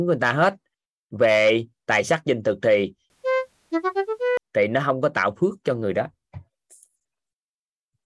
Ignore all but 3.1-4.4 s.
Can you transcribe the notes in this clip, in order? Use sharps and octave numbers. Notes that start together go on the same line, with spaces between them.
C5
E4
F#4
G4
A4
B4